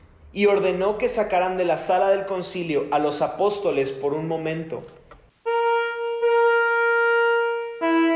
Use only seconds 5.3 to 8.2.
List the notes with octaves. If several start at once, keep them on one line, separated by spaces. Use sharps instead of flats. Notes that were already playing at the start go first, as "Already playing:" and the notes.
A#4
A#4
E4